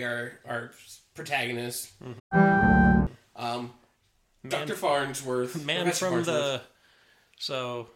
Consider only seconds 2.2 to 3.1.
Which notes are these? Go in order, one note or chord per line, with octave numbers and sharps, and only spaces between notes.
E3 G3 G5
F#1 C2 D3 F#3 A3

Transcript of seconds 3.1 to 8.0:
Um, Doctor Farnsworth, Mm-hmm. man from Farnsworth. the so